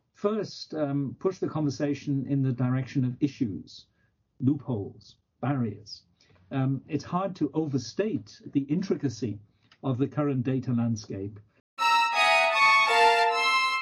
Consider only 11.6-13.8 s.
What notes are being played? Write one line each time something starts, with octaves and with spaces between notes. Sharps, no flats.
A#5 E6
E5 F#5 G#5 A#5 D#6
A5 C#6 D#6
A#4 F5 A5
C6 E6